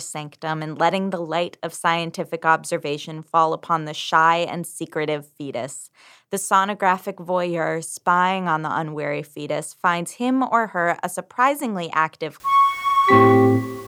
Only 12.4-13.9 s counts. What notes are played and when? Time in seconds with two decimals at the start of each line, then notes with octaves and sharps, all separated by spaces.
12.45 C#6
13.09 A2 C4 G4 B6